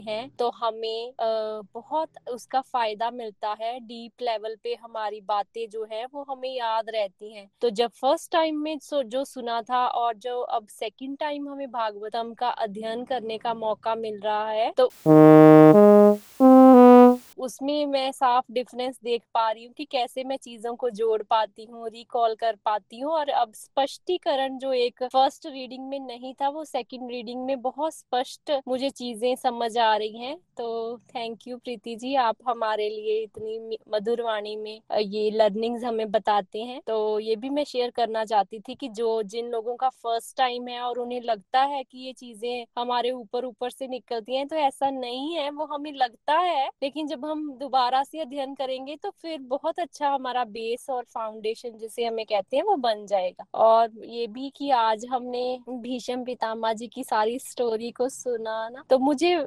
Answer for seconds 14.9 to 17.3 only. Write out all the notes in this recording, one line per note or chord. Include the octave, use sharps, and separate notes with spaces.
D#3
G#3
C4
B3